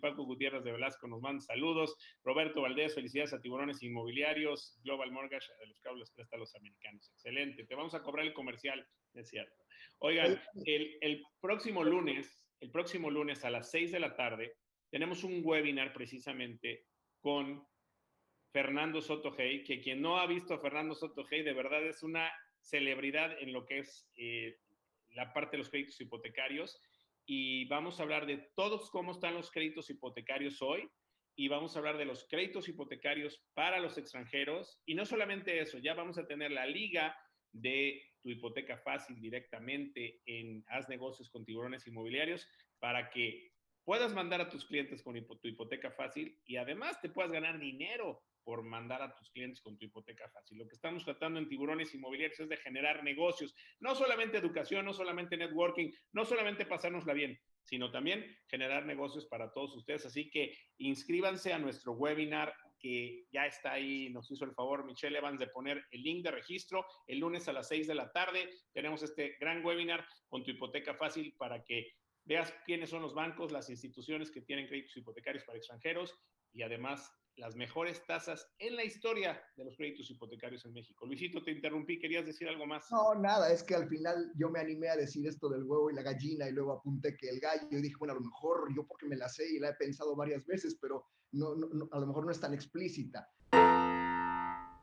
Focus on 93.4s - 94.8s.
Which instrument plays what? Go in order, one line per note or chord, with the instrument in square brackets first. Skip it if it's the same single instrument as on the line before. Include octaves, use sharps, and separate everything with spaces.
[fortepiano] F2 A#5 [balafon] A4 B4